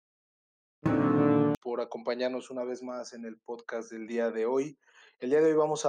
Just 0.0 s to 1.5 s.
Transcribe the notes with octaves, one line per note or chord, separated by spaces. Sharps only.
A#2 D3 D#3 F#3 C4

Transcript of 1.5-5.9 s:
por acompañarnos una vez más en el podcast del día de hoy. El día de hoy vamos a